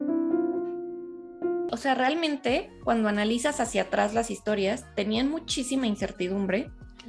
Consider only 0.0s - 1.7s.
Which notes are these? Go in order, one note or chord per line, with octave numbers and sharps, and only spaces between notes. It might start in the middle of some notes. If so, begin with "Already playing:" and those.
Already playing: C4 D4
E4
F4
F4
F4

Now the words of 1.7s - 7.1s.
O sea, realmente cuando analizas hacia atrás las historias, tenían muchísima incertidumbre.